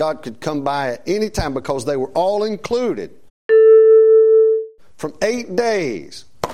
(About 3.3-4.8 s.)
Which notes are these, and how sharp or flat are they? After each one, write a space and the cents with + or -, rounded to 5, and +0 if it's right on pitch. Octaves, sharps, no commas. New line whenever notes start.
A4 +5